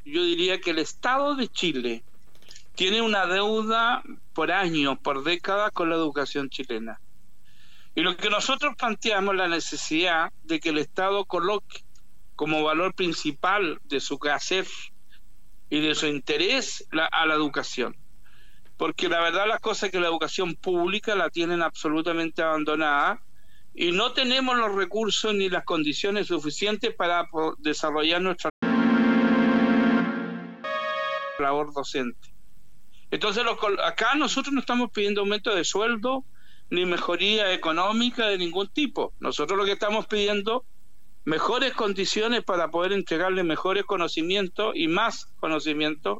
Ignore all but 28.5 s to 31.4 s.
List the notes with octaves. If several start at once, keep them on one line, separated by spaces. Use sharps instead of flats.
F3 A3 A#3 C4 C#4
C#5 D#5